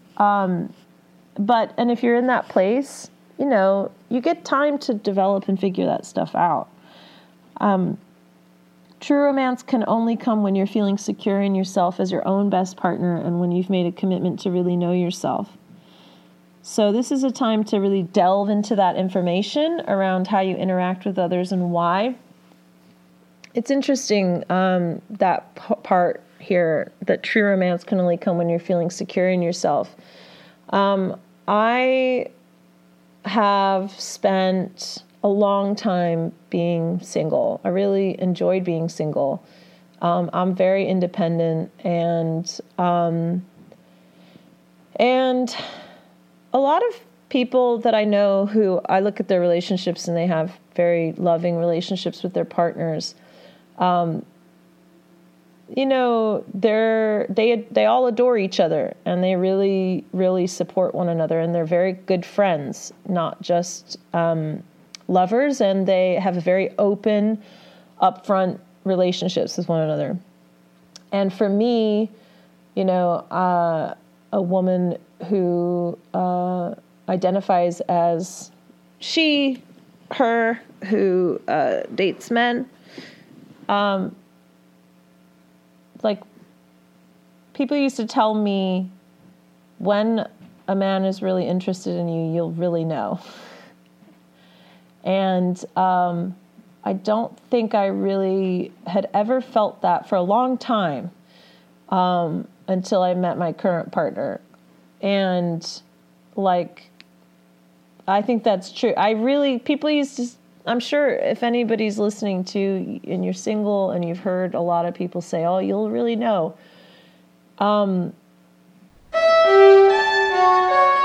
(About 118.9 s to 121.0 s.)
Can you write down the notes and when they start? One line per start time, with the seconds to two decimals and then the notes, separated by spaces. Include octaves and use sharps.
119.15 E5
119.47 G4
119.91 A5
120.33 F#4
120.70 C#5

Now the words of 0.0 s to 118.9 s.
Um, but, and if you're in that place, you know, you get time to develop and figure that stuff out. Um, true romance can only come when you're feeling secure in yourself as your own best partner and when you've made a commitment to really know yourself. So, this is a time to really delve into that information around how you interact with others and why. It's interesting um, that p- part here that true romance can only come when you're feeling secure in yourself. Um, I have spent a long time being single. I really enjoyed being single. Um, I'm very independent and um, and a lot of people that I know who I look at their relationships and they have very loving relationships with their partners. Um, you know they're they they all adore each other and they really really support one another and they're very good friends not just um, lovers and they have a very open upfront relationships with one another and for me you know uh, a woman who uh, identifies as she her who uh, dates men um, like people used to tell me when a man is really interested in you, you'll really know. And um, I don't think I really had ever felt that for a long time um, until I met my current partner. And like, I think that's true. I really, people used to I'm sure if anybody's listening to and you're single and you've heard a lot of people say, "Oh, you'll really know." Um